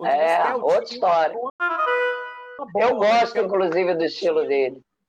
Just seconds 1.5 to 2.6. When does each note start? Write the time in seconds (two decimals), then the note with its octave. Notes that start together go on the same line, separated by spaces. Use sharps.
1.60 F4
1.69 E4
1.78 D#5
1.87 B4